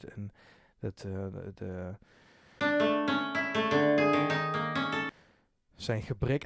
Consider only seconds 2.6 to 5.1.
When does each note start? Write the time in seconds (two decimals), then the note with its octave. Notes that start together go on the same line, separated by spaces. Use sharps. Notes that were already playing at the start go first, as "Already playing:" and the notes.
2.61 D4
2.80 A3
3.08 C#4
3.35 E4
3.55 A3
3.71 D3
3.98 G#4
4.13 D#3
4.30 D#4
4.54 A#3
4.75 C#4
4.92 A4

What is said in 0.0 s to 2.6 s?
En dat, uh, de,